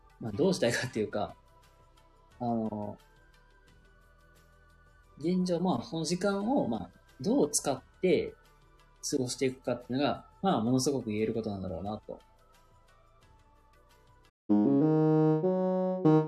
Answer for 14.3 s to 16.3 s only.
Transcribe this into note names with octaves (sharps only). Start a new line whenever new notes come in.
G#2
C#3
D#3
F#3
D#3